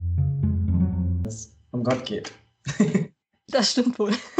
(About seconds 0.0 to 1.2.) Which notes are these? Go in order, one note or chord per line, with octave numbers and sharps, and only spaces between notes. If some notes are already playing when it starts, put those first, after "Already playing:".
Already playing: F2
C#3
F2 G#3
F2
F3
F#3
F2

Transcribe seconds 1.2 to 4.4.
es um Gott geht. Das stimmt wohl.